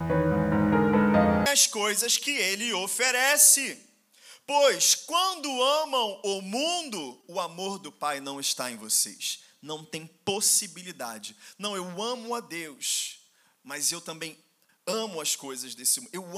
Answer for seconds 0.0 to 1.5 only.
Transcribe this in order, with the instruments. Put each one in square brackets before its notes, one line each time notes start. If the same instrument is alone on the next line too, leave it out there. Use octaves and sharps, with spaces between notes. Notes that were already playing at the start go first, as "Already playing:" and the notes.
Already playing: [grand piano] E2
D#3 B4 C#5
G#2
G#2
D3 G#4 A#4
G#3 A4 B4
F2 D#5 F5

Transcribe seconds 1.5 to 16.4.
as coisas que ele oferece. Pois quando amam o mundo, o amor do Pai não está em vocês. Não tem possibilidade. Não, eu amo a Deus, mas eu também amo as coisas desse mundo. Eu